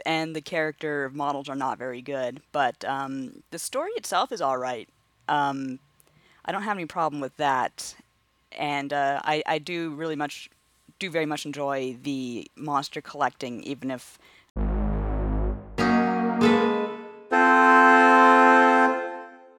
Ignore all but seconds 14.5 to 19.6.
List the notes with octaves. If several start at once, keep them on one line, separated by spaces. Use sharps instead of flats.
G#1
F#3 A#3 C#4 D#4
G#3 A4 B4
C4 F4 A4 C5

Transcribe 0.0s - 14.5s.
and the character models are not very good. But um, the story itself is all right. Um, I don't have any problem with that, and uh, I I do really much do very much enjoy the monster collecting, even if